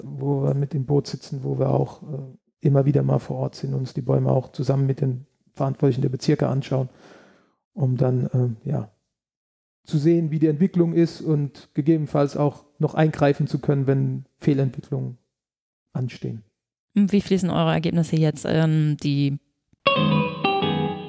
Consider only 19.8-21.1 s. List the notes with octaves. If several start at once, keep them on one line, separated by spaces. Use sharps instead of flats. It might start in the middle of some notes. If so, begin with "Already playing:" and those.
C#5
F#2 D#3 G#3 B3 C5
B4
G4
F#2 D#3 G#3 B3 G#4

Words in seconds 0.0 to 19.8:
wo wir mit dem Boot sitzen, wo wir auch äh, immer wieder mal vor Ort sind und uns die Bäume auch zusammen mit den Verantwortlichen der Bezirke anschauen, um dann äh, ja, zu sehen, wie die Entwicklung ist und gegebenenfalls auch noch eingreifen zu können, wenn Fehlentwicklungen anstehen. Wie fließen eure Ergebnisse jetzt in die